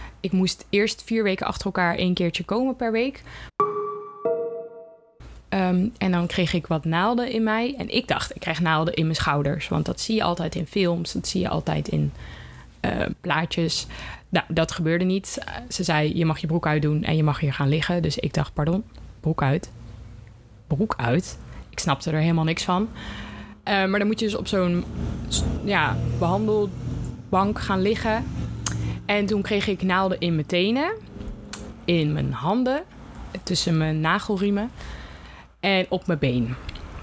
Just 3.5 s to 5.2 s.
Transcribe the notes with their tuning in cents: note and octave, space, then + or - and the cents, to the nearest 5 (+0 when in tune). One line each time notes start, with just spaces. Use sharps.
G#4 +0 D6 -30
A#4 +0 E5 -5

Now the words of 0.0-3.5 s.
ik moest eerst vier weken achter elkaar één keertje komen per week.